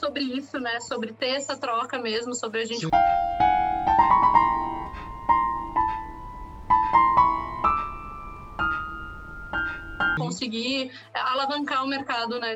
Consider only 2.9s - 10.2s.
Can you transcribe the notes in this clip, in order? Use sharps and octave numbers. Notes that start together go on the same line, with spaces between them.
F5 G5
F#5 G#5
G5 A5
A#5 C6
B5 C#6
B5 C#6
A#5 C6
A#5 C6
A5 B5
A5 B5
A#5 C6
B5 C#6
D6 E6
D#6 F6
F6 G6
F6 G6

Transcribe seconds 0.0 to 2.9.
sobre isso, né? Sobre ter essa troca mesmo, sobre a gente Sim.